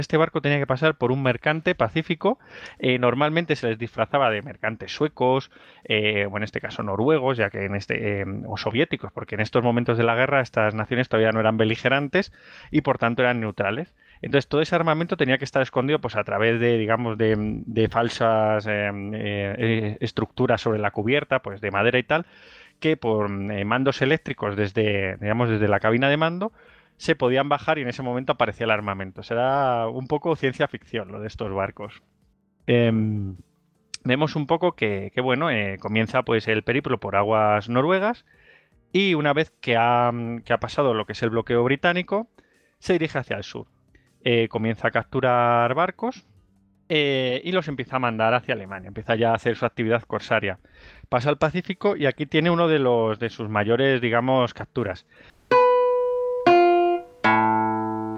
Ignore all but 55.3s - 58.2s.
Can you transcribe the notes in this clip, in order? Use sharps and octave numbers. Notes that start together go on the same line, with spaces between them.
B4
F4
A2